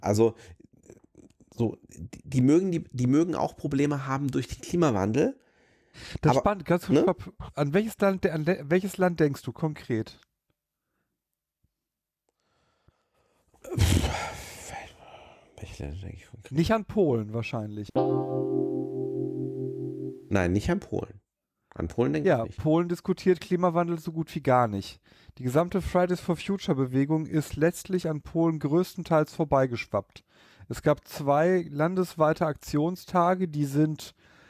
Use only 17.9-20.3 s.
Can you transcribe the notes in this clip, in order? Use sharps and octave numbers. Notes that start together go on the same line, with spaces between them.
C3 C4 D#4 F4 G4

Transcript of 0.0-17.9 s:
also so, die, die mögen die, die mögen auch Probleme haben durch den Klimawandel. Das Aber, ist spannend. Ganz kurz, ne? an welches Land, an welches Land denkst du konkret? Welche Länder denke ich konkret? Nicht an Polen wahrscheinlich.